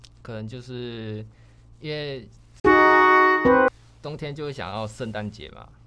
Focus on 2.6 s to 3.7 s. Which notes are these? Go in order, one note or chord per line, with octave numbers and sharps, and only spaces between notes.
D#4 F#4 G#4
C4 B4 C5